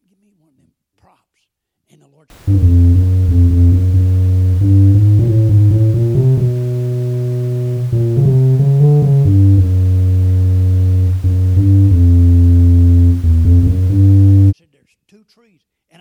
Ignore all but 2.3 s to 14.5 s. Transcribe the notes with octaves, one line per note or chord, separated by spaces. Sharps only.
G2
F#2
F2
F#2
F2
F2
F#2
F#2
G2
G#2
A#2
A2
G#2
A2
A#2
C3
B2
A#2
C#3
C3
C#3
D3
C#3
G2
F#2
F#2
G2
F2
E2
F2
F2
F#2
G2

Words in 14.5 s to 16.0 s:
said, There's two trees. And